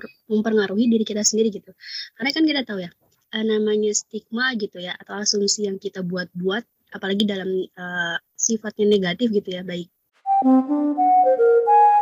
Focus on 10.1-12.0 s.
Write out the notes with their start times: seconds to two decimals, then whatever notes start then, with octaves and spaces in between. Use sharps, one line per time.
10.27 G5
10.43 C4
10.68 D4
10.97 F#5
11.25 C5
11.38 A#4
11.67 G#5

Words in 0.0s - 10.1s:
mempengaruhi diri kita sendiri gitu. Karena kan kita tahu ya, eh, namanya stigma gitu ya, atau asumsi yang kita buat-buat, apalagi dalam eh, sifatnya negatif gitu ya, baik